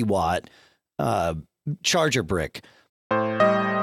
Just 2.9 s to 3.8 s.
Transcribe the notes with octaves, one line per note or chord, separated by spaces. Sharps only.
A2 C5
G3 D#5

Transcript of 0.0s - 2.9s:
watt uh, charger brick,